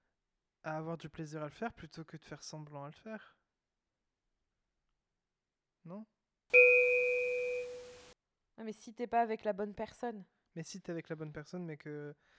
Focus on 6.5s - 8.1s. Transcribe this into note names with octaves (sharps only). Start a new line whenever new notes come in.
B4 D7 D#7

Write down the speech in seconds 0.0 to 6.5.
à avoir du plaisir à le faire plutôt que de faire semblant à le faire. Non?